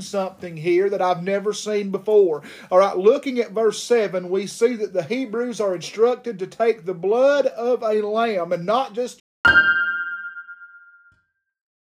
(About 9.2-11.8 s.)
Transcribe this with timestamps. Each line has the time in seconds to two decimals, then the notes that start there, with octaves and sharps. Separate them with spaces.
9.45 F6 G6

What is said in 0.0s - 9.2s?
something here that I've never seen before. All right, looking at verse 7, we see that the Hebrews are instructed to take the blood of a lamb, and not just